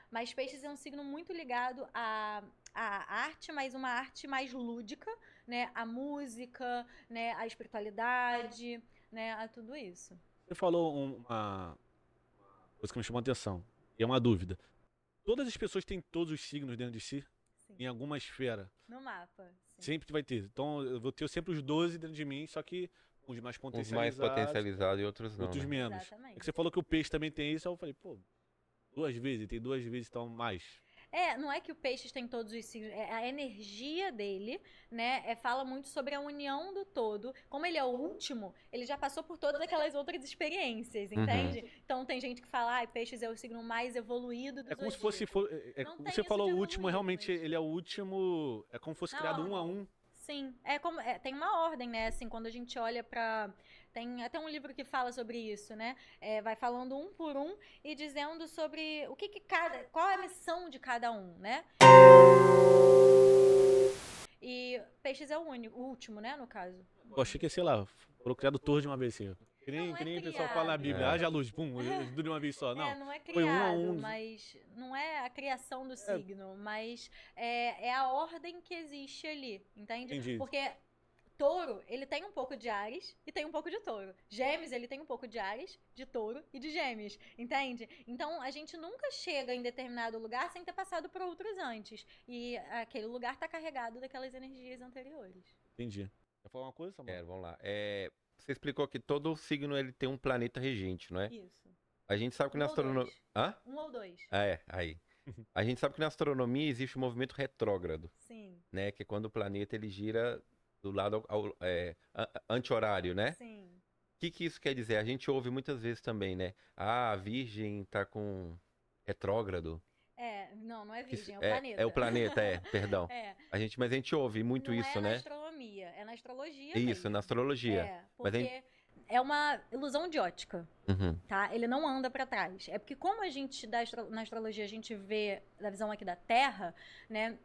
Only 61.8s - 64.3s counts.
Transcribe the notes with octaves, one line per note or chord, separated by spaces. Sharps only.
C3 F#3 C5 A#5